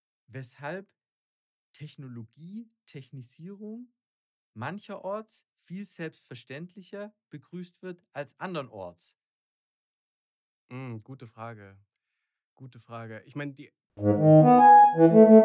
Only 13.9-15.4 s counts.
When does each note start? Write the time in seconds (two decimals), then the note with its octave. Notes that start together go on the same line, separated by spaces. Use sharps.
14.00 G#2
14.17 D#3
14.42 B3
14.59 G#5
14.95 E3
15.12 A3
15.27 A3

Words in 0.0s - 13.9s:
weshalb Technologie, Technisierung mancherorts viel selbstverständlicher begrüßt wird als andernorts? Mm, gute Frage. Gute Frage. Ich meine, die,